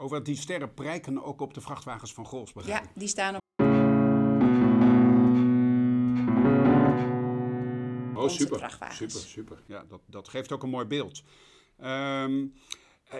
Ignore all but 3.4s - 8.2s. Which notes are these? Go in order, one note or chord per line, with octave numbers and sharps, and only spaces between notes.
A2 C#3
B2
A2
B2
A2
B2
A2 C#3
B2 D3
B2